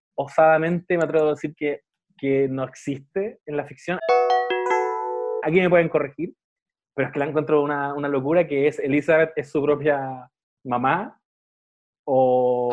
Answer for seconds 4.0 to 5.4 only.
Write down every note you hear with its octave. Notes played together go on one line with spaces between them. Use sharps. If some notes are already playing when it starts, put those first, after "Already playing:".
Already playing: E5
F#4 B4
F#5
F#4
B4
F#4 A4